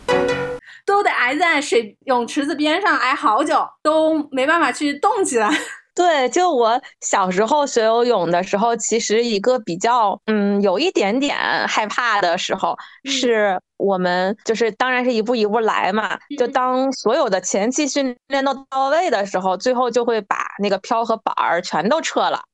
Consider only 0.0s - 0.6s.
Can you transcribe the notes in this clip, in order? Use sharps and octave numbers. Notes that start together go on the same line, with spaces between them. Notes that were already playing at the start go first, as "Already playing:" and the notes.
E2 B2 F#3 C#4 B4
F#1 B4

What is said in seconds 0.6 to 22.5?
都得挨在水泳池子边上挨好久，都没办法去动起来。对，就我小时候学游泳的时候，其实一个比较嗯有一点点害怕的时候，嗯。是我们就是当然是一步一步来嘛，就嗯。当所有的前期训练都到位的时候，最后就会把那个漂和板儿全都撤了。